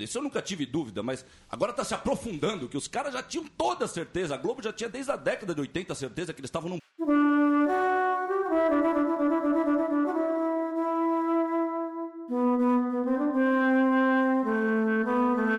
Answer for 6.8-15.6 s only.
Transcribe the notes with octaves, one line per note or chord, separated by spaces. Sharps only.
E4
D4
F#4
G4
F#4
E4
D4
E4
D4
E4
D4
E4
D4
E4
D4
E4
D4
F#4
E4
E4
B3
B3
B3
C4
D4
C4
A3
B3
A3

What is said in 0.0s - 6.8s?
Isso eu nunca tive dúvida, mas agora tá se aprofundando, que os caras já tinham toda a certeza. A Globo já tinha desde a década de 80 a certeza que eles estavam num